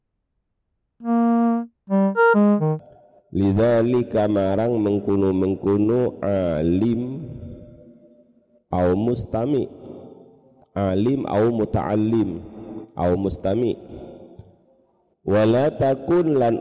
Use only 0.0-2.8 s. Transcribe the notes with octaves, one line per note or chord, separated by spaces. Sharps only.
A#3
G3
A#4
G#3
D#3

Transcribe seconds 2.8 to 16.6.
Lidzalika marang mengkuno-mengkuno alim. Au mustami' alim au muta'allim au mustami. Wala takun lan